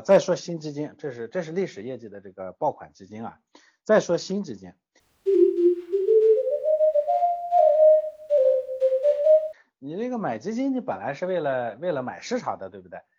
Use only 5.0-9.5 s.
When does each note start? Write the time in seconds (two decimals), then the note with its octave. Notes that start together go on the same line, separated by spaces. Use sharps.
5.26 G4
5.35 F4
5.57 F4
5.92 G4
6.07 A4
6.21 A4
6.36 C5
6.50 D5
6.65 D#5
6.79 D#5
6.94 D5
7.08 F5
7.51 F5
7.58 D#5
7.66 D5
7.74 D#5
8.30 D5
8.38 C5
8.81 C5
9.03 D5
9.24 D#5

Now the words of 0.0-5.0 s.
再说新基金，这是这是历史业绩的这个爆款基金啊。再说新基金，